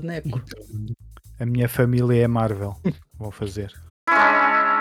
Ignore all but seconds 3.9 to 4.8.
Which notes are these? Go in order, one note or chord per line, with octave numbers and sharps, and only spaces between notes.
G#3 C#4 D4 E4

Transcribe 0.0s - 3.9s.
Neco. A minha família é Marvel. Vou fazer.